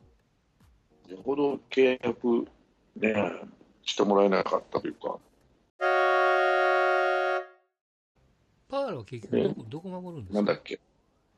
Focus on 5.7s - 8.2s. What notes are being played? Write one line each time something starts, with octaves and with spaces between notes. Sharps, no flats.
F#4 C#5 D#5 F5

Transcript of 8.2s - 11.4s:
パーラは結局どこ、どこ守るんですか？なんだっけ？